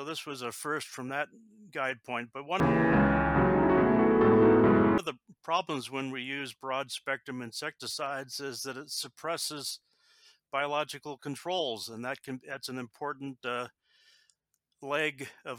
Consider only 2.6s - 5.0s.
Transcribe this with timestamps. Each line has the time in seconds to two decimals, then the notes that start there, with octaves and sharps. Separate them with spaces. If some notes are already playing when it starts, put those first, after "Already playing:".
Already playing: D#2 C#3 E3
2.92 C#2 C#3 G#3
3.34 D#2 C#3 F#3
3.55 D#4
3.63 E4
3.70 F#4
3.77 B2 A3 E4 G#4
3.99 F#4 A4
4.21 A2 G#3 B3 F#4 A4
4.33 E4
4.42 D#4 F#4
4.64 F#2 C#3 G#3 E4